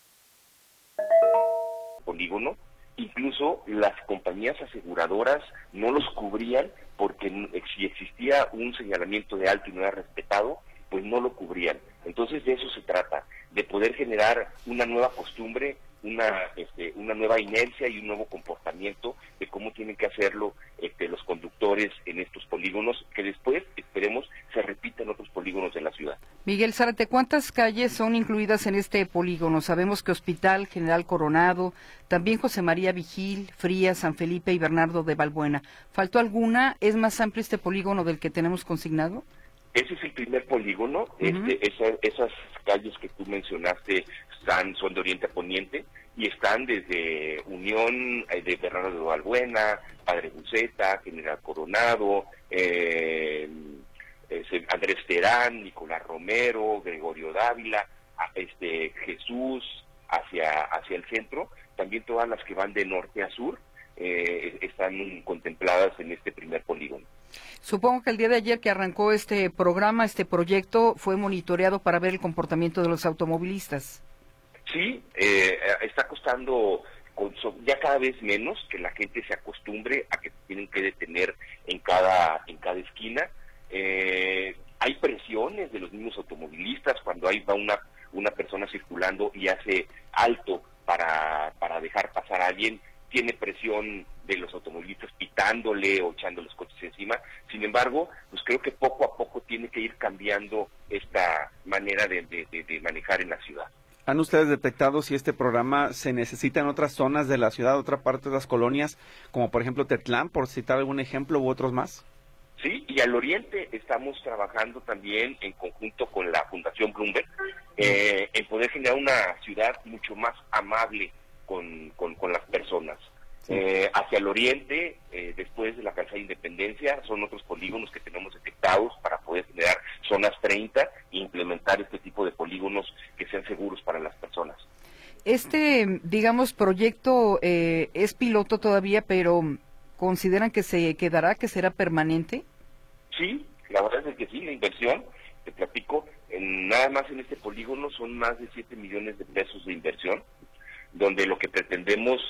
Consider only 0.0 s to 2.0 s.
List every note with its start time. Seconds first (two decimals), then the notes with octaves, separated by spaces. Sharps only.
0.99 D#5
1.10 E5
1.22 A#4
1.34 A#5